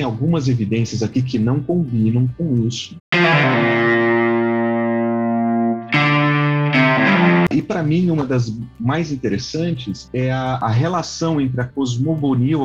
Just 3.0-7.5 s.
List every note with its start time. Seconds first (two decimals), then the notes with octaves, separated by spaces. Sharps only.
3.14 F3
3.24 E3
3.33 D3
3.43 C3
3.53 A#2
5.94 D3
6.75 C3
6.97 A2
7.07 G2
7.15 F2